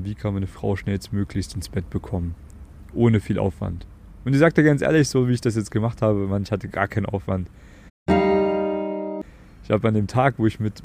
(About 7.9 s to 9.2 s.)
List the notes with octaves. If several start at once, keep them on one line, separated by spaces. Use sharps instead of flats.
G3 D#4 F5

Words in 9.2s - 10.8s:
Ich habe an dem Tag, wo ich mit